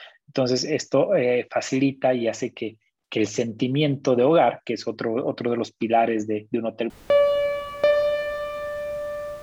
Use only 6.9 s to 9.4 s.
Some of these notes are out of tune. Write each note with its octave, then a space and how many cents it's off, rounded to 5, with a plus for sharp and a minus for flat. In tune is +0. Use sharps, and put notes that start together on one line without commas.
D5 -40
D5 +0